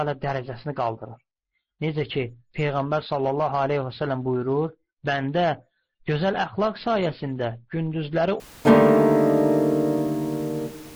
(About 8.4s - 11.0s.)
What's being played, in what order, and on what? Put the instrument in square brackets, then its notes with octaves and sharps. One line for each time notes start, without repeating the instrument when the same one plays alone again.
[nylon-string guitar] D3 D#3 G3 A3 A#3 D#4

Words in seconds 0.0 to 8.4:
hələ dərəcəsini qaldırır. Necə ki, Peyğəmbər sallallahu aleyhi və sələm buyurur, bəndə gözəl əxlaq sayəsində gündüzləri